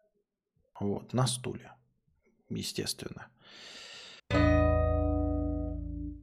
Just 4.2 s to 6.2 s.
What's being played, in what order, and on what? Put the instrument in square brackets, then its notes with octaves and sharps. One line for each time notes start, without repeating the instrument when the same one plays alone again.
[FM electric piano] A1 E2 D4 [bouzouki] B3 D#5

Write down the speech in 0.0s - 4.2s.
вот, на стуле, естественно.